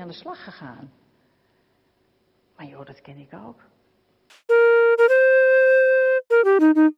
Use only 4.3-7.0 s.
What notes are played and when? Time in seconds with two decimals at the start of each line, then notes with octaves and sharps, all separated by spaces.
4.49 A#4
4.98 A#4
5.09 C5
6.30 A#4
6.45 G4
6.60 D#4
6.75 D#4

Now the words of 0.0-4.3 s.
aan de slag gegaan. Maar joh, dat ken ik ook.